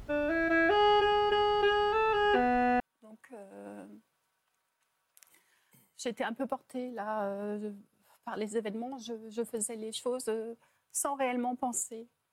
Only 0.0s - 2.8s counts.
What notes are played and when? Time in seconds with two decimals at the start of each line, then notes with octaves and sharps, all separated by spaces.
0.09 D4
0.29 E4
0.50 E4
0.70 G#4
1.01 G#4
1.31 G#4
1.62 G#4
1.93 A4
2.13 G#4
2.34 B3